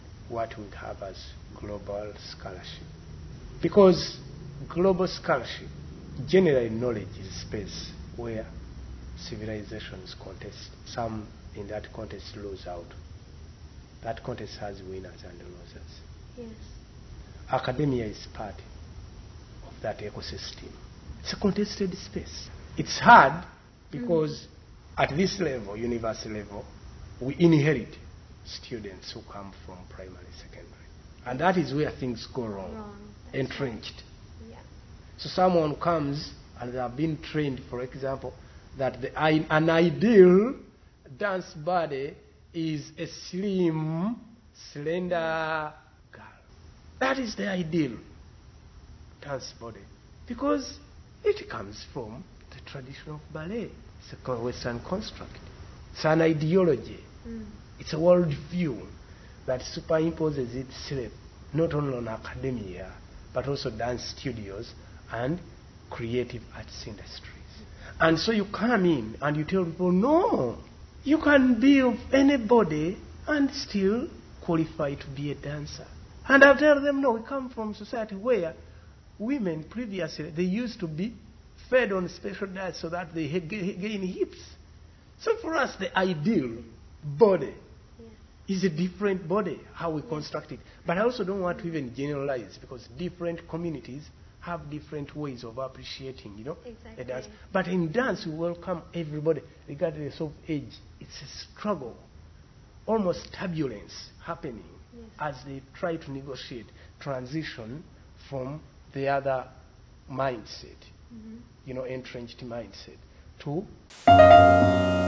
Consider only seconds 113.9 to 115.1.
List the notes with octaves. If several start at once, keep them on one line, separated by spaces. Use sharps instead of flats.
F#2 F5
D#5
F#2 F5
F#2